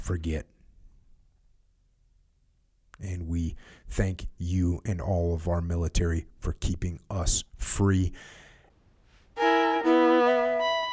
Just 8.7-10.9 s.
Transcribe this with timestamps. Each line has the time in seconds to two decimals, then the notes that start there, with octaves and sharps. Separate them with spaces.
9.38 E4 A#4 G#5
9.84 B3 E4
10.26 E5
10.61 B5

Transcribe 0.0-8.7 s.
forget. And we thank you and all of our military for keeping us free.